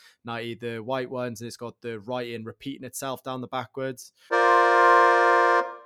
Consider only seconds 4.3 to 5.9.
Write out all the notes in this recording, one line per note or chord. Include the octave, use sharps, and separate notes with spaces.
F4 A#4 C5 D5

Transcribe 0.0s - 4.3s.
Nighty, the white ones, and it's got the writing repeating itself down the backwards.